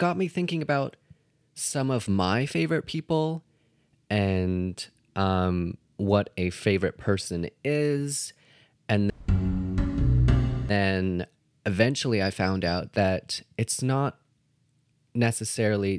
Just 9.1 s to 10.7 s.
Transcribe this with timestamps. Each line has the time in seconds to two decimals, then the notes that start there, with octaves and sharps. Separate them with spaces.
9.28 F#2
9.78 C#4
9.98 B1
10.28 C4